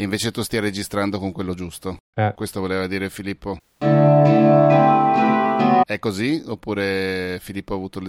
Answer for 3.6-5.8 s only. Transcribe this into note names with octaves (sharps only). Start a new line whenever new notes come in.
D3 A3 E4 A4
D3 A3 E4 A4
A3 C4 G4 B4
A3 C4 G4 B4
F#3 B3 F#4